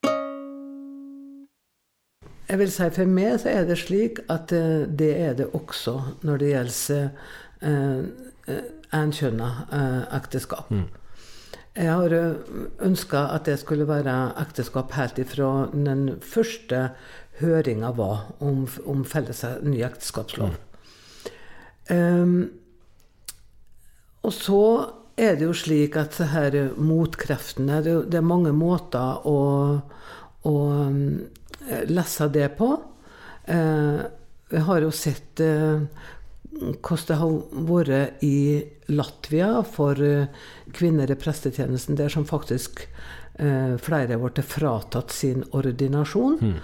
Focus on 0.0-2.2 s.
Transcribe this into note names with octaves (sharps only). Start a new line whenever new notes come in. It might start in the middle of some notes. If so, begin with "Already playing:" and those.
C#4 D#5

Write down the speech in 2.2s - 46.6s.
jeg vil si for meg så er det slik at eh, det er det også når det gjelder enkjønna ekteskap. ekteskap. Jeg har ønska at det skulle være ekteskap helt ifra den første høringa var om, om felles ny ekteskapslov. Ehm, og så er det jo slik at her motkreftene Det, det er mange måter å, å um, lese det på. Uh, vi har jo sett eh, hvordan det har vært i Latvia for eh, kvinner i prestetjenesten, der som faktisk eh, flere har blitt fratatt sin ordinasjon.